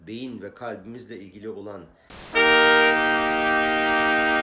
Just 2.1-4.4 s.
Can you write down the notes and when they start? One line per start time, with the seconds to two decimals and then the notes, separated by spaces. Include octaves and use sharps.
2.34 A#3 D#4 G4 A#4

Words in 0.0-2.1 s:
beyin ve kalbimizle ilgili olan